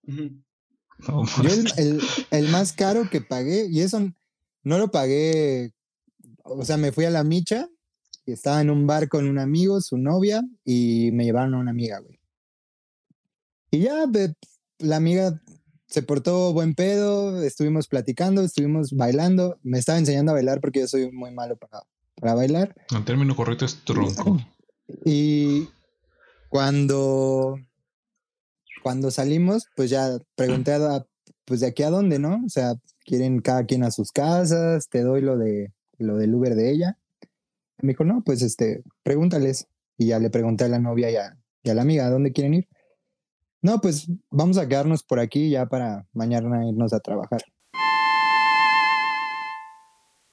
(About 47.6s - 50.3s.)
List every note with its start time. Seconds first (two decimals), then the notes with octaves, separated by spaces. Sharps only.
47.76 A5 C6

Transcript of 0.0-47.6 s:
Yo el, el, más caro que pagué, y eso no lo pagué, o sea, me fui a la micha y estaba en un bar con un amigo, su novia, y me llevaron a una amiga, güey. Y ya, la amiga se portó buen pedo, estuvimos platicando, estuvimos bailando, me estaba enseñando a bailar porque yo soy muy malo para, para bailar. El término correcto es tronco. Y cuando cuando salimos, pues ya pregunté a, pues de aquí a dónde, ¿no? O sea, quieren cada quien a sus casas, te doy lo de lo del Uber de ella. Me dijo, no, pues este, pregúntales. Y ya le pregunté a la novia y a, la amiga, ¿a dónde quieren ir? No, pues vamos a quedarnos por aquí ya para mañana irnos a trabajar.